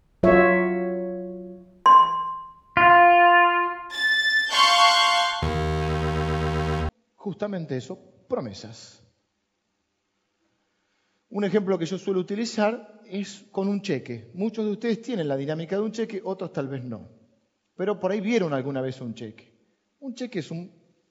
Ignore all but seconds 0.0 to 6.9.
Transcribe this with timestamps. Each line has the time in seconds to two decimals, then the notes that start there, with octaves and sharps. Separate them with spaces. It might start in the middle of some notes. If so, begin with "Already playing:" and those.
0.23 F#3 F4 C#5 E5
1.86 C6
2.77 F4
3.92 A6
4.52 F5 A5 C6 C#6 F#6 G6
5.42 D#2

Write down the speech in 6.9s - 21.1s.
justamente eso, promesas. Un ejemplo que yo suelo utilizar es con un cheque. Muchos de ustedes tienen la dinámica de un cheque, otros tal vez no. Pero por ahí vieron alguna vez un cheque. Un cheque es un